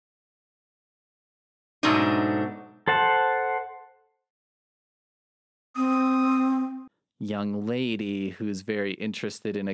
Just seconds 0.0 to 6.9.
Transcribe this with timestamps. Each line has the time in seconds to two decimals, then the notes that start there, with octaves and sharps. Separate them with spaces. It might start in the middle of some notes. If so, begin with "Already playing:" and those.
1.83 G#2 B2 F#3 A3 D4 D#4
2.88 A4 C5 F#5 A5
5.76 C4 D#6